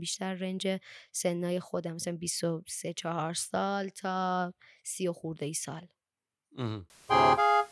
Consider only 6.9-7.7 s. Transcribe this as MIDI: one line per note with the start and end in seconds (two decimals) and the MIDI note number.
7.10 7.33 38
7.10 7.33 45
7.10 7.33 48
7.10 7.33 68
7.10 7.33 79
7.10 7.33 84
7.37 7.60 68
7.37 7.60 77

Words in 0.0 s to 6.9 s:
بیشتر رنج سنای خودم مثلا 23 4 سال تا 30 خورده ای سال.